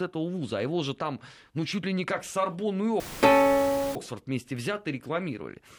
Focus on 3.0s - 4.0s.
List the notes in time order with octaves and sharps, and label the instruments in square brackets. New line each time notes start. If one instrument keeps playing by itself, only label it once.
[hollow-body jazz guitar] C#4 A4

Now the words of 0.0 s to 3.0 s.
этого вуза. А его же там, ну, чуть ли не как Сорбонну и